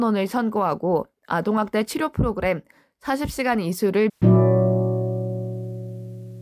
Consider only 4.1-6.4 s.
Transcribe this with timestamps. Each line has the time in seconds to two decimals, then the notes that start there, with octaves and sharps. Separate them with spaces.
4.22 A#2 F#3 C#4 E4 D5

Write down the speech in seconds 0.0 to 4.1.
원을 선고하고 아동학대 치료 프로그램 40시간 이수를